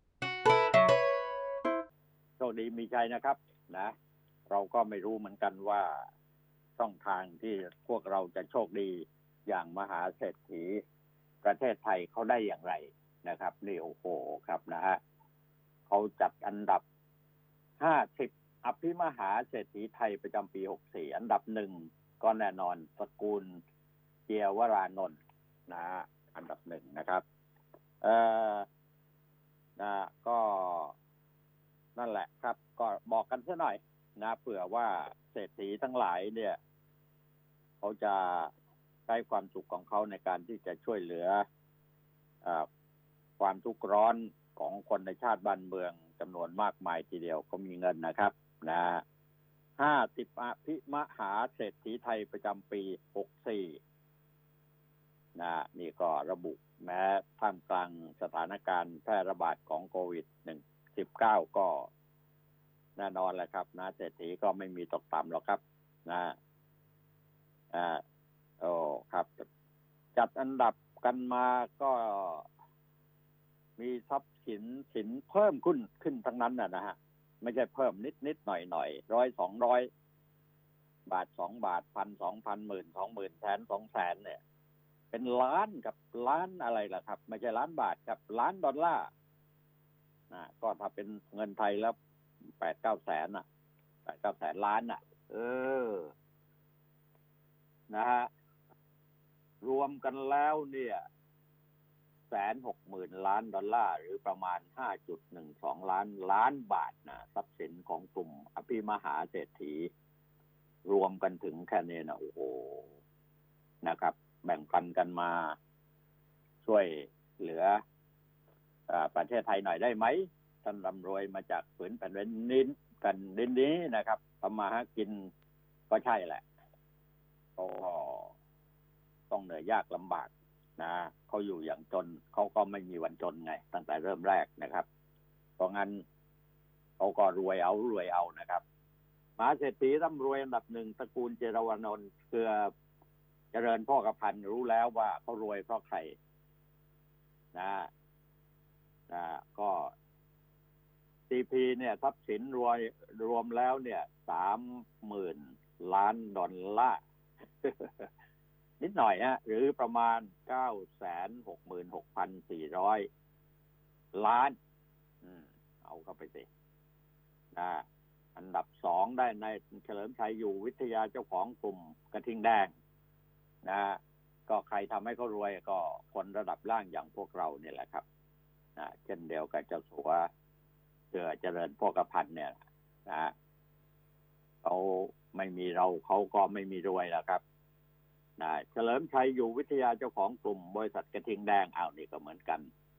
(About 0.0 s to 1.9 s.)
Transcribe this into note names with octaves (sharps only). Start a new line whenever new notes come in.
F#4
E4 A4 B4
F#3 E5
B4 C#5
E4 C5